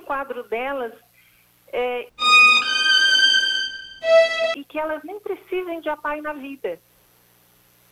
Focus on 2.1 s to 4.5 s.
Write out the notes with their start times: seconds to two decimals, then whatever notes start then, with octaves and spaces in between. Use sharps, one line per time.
2.22 D#6
2.67 G6
4.04 E5